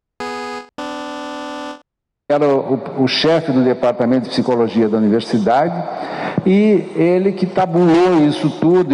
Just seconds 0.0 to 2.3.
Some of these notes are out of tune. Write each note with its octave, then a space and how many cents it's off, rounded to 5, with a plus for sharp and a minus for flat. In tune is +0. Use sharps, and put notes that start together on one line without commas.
B3 +0 G#4 +0
B3 +45 D4 +0